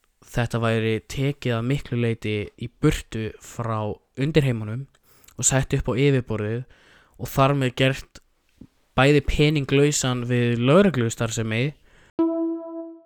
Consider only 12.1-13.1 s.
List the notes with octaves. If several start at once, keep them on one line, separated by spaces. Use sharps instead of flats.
E4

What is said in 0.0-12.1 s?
þetta væri tekið að miklu leiti í burtu frá undirheimunum og sett upp á yfirborðið og þar með gert bæði peninglausan við lögreglustarfsemi